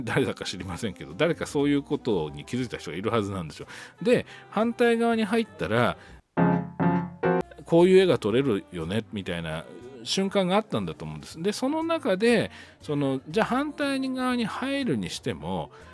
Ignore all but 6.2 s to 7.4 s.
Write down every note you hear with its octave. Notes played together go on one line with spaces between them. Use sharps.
F2 C#3 F3 G#3
F#2 C#3 F3
F3 C4 F#4 A#4